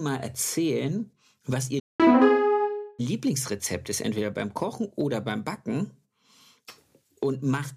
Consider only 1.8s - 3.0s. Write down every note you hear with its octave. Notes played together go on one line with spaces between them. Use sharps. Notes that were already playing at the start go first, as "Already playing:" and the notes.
E4
B3
C4
G#4